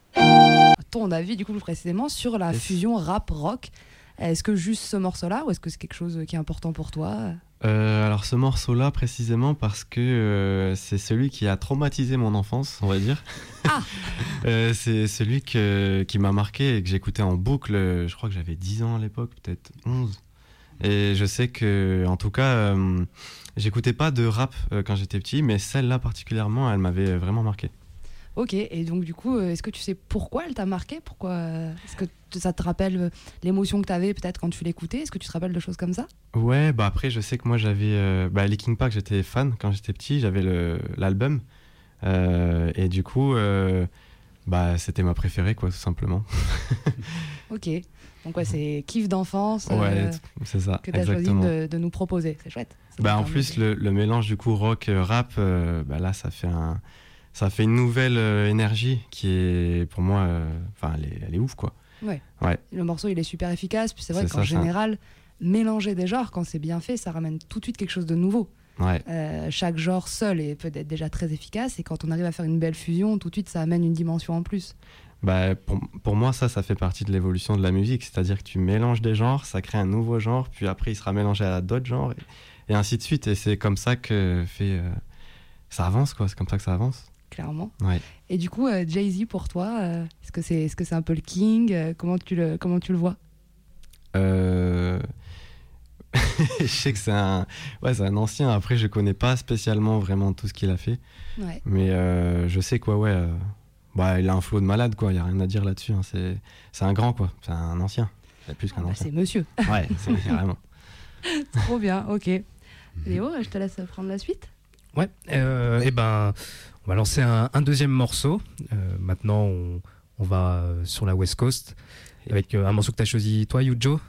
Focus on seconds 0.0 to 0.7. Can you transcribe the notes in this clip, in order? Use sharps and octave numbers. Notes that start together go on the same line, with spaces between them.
D#3 A#3 F4 G5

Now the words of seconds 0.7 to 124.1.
ton avis du coup plus précisément sur la Yes. fusion rap-rock Est-ce que juste ce morceau-là ou est-ce que c'est quelque chose qui est important pour toi? Euh, alors ce morceau-là précisément parce que euh, c'est celui qui a traumatisé mon enfance, on va dire. Ah Euh, C'est celui que, qui m'a marqué et que j'écoutais en boucle. Je crois que j'avais 10 ans à l'époque, peut-être 11. Et je sais que, en tout cas, euh, j'écoutais pas de rap euh, quand j'étais petit, mais celle-là particulièrement, elle m'avait vraiment marqué. Ok, et donc du coup, euh, est-ce que tu sais pourquoi elle t'a marqué? Pourquoi euh, Est-ce que ça te rappelle euh, l'émotion que t'avais peut-être quand tu l'écoutais? Est-ce que tu te rappelles de choses comme ça? Ouais, bah après, je sais que moi j'avais. Euh, bah, Linkin Park, j'étais fan quand j'étais petit, j'avais l'album. Euh, et du coup, euh, bah, c'était ma préférée, quoi, tout simplement. Ok. Donc ouais, c'est kiff d'enfance Ouais, c'est ça, que tu as choisi de, de nous proposer. C'est chouette. Bah, en plus, le, le mélange du coup rock rap, euh, bah, là, ça fait un, ça fait une nouvelle euh, énergie qui est, pour moi, euh, enfin, elle, est, elle est ouf quoi. Le morceau, il est super efficace. Puis c'est vrai qu'en général, mélanger des genres, quand c'est bien fait, ça ramène tout de suite quelque chose de nouveau. Ouais, Euh, chaque genre seul est peut-être déjà très efficace. Et quand on arrive à faire une belle fusion, tout de suite, ça amène une dimension en plus. bah, pour, pour moi, ça, ça fait partie de l'évolution de la musique, c'est-à-dire que tu mélanges des genres, ça crée un nouveau genre, puis après, il sera mélangé à d'autres genres, et, et ainsi de suite. Et c'est comme ça que fait, euh, ça avance quoi. C'est comme ça que ça avance. Clairement. Ouais. Et du coup, euh, Jay-Z, pour toi, euh, est-ce que c'est est -ce c'est un peu le king Euh, comment, tu le, comment tu le vois? Euh... je sais que c'est un, ouais, c'est un ancien. Après, je connais pas spécialement vraiment tout ce qu'il a fait, Ouais. mais euh, je sais quoi, ouais. euh, Bah, il a un flow de malade, quoi. Il y a rien à dire là-dessus. hein. C'est, c'est un grand, quoi. C'est un ancien. C'est plus Ah qu'un bah, ancien. c'est monsieur. Ouais, c'est carrément. Trop bien, ok. Léo, je te laisse prendre la suite. Ouais, euh, et ben, on va lancer un, un deuxième morceau. Euh, maintenant, on, on va euh, sur la West Coast avec euh, un morceau que tu as choisi, toi, Yujo.